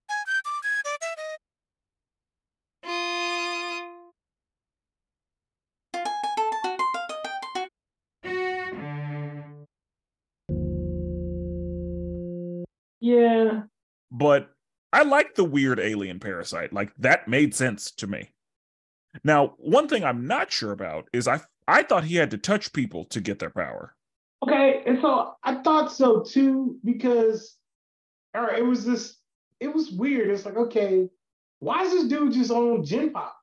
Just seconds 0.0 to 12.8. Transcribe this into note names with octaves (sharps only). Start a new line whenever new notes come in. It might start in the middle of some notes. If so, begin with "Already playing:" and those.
G#5
G6
D6
G#6
D5
E5
D#5
F4 D#6
F4
G#5
G#5
A4
A5
F#4
C6
F5
D#5
G5
C6
F#4
F#4
D3
G1 D#2 F3